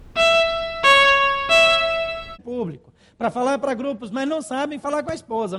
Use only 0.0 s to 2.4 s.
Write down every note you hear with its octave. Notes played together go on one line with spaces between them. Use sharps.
E5
C#5
E5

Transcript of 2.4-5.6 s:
público, para falar para grupos, mas não sabem falar com a esposa,